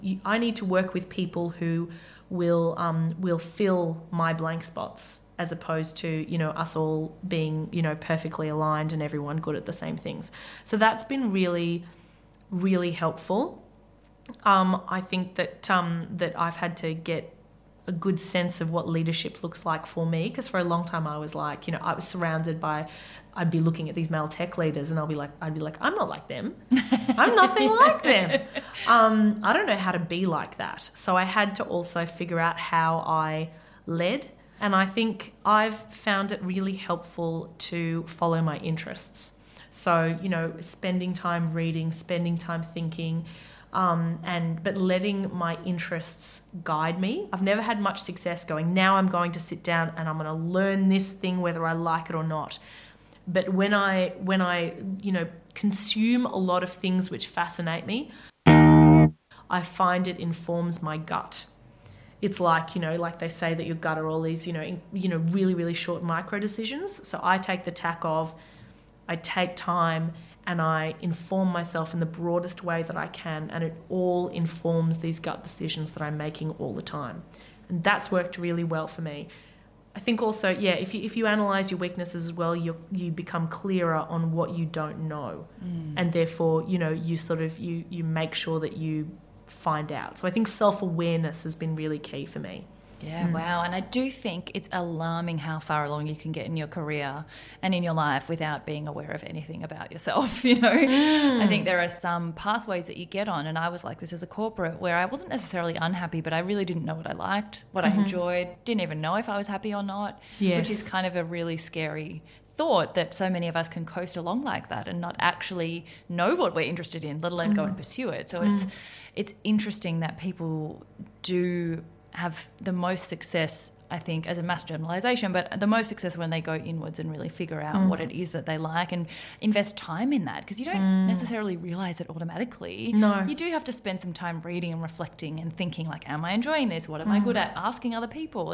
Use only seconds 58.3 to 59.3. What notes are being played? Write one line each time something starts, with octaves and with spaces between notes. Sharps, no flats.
D#2 D#4